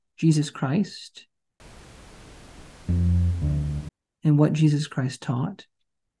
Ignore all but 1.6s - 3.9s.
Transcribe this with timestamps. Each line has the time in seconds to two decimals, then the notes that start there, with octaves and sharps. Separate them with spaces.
2.89 F2
3.42 D2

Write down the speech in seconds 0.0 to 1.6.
Jesus Christ